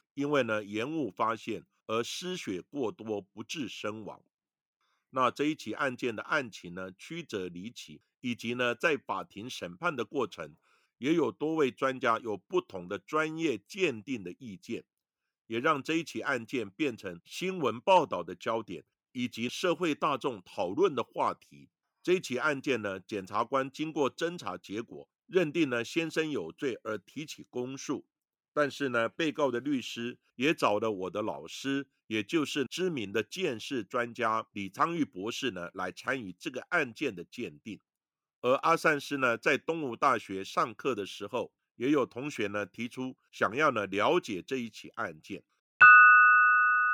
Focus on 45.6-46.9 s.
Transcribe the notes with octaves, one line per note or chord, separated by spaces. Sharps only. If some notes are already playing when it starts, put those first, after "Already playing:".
D#6 F#6 E7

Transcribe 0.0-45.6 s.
因为呢延误发现而失血过多不治身亡，那这一起案件的案情呢曲折离奇，以及呢在法庭审判的过程，也有多位专家有不同的专业鉴定的意见，也让这一起案件变成新闻报道的焦点，以及社会大众讨论的话题。这一起案件呢，检察官经过侦查结果，认定呢先生有罪而提起公诉。但是呢，被告的律师也找了我的老师，也就是知名的鉴识专家李昌钰博士呢，来参与这个案件的鉴定。而阿善师呢，在东吴大学上课的时候，也有同学呢提出想要呢了解这一起案件，